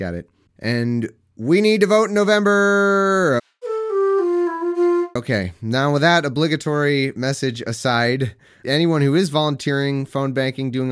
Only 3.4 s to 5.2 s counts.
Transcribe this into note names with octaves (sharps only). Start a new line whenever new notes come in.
B4
A4
G4
F4
E4
F4
F4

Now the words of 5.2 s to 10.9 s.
Okay, now with that obligatory message aside, anyone who is volunteering, phone banking, doing